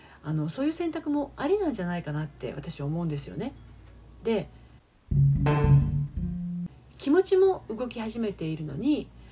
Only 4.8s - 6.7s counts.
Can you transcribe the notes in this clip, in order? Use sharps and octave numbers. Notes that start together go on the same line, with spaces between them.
C#3
C#3
D3
C#3
D3
F3